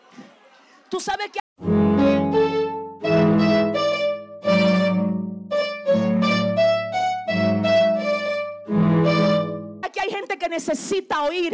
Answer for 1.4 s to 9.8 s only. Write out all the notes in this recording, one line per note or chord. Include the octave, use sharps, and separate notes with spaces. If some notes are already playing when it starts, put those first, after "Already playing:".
F#2 E3 G#3
C#4
A4
G#2 E3 G#3 E5
E5
D5
G#2 F#3 D5
D5
A2 F#3 C#5
D5
E5
F#5
G#2 F#3 E5
E5
D5
G#2 E3 G#3
D5